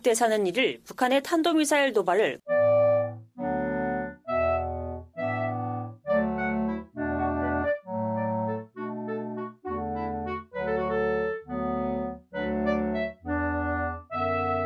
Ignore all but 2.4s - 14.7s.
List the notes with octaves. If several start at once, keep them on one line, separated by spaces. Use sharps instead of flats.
A2 E3 B3 D5
D2 D3 F#3 B3 D4
E2 B2 B3 E5
A2 E3 B3 D4 E5
D2 D3 F#3 A3 D5
F#5
E4
E2 B2 A3 D4
F#4
B4
D5
A2 F#3 A3
D5
A4
B2 A3 D4 F#4
A4
F#4
E2 D3 A3 D4 F#4
E4
F#4
D2 D3 F#3 B4
A4
F#4
A4
D2 D3 F#3 B3
D2 D3 F#3 A3 D4 B4
D5
E5
E2 E3 B3 D4
F#2 D3 B3 E5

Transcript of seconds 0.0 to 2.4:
대사는 1일 북한의 탄도미사일 도발을